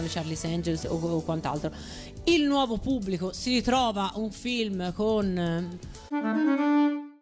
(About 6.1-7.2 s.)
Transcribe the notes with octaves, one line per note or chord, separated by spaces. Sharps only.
D4
A3
D#4
C#4
D4